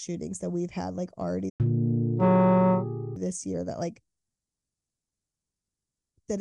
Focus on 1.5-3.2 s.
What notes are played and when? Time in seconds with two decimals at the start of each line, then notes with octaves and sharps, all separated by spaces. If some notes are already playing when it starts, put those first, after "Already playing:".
1.60 A#2 D3
2.20 F#3 G4 G#4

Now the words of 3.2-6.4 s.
this year that like that